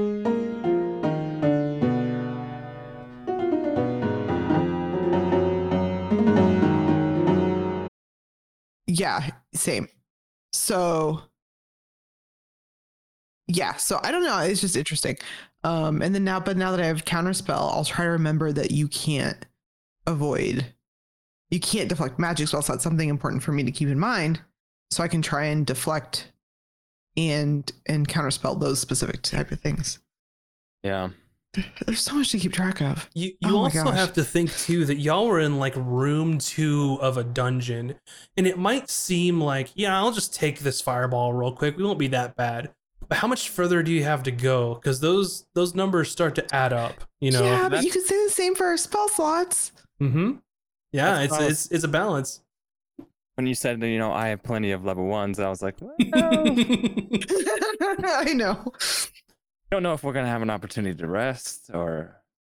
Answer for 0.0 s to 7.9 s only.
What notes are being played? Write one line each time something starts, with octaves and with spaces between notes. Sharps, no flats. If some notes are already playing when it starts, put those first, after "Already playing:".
Already playing: G#3 G#4
A#3 A#4
F3 F4
D#3 D#4
D3 D4
B2 B3
F#4
F4
D#4
D4
B2 B3
G#2 G#3
F2 F3
D#3
F2 F3
F#3
F3
F#2 F#3
F3
F#2 F#3
F#2 F#3
G#3
A#3
G#2 G#3
F#2 F#3
D#3
D#3
F3
F#2 F#3